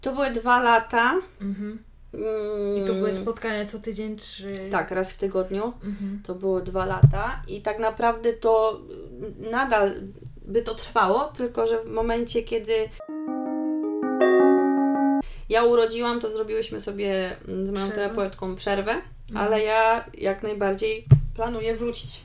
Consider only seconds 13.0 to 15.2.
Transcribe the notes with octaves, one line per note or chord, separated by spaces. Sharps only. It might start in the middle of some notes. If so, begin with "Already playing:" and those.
Already playing: D#5
D#4
C4
D#4
D#4
G#4
C4
F#4 D#5
C#4
C#4
C#4
C#4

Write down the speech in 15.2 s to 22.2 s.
ja urodziłam, to zrobiłyśmy sobie z moją przerwę. terapeutką przerwę, mhm. ale ja jak najbardziej planuję wrócić.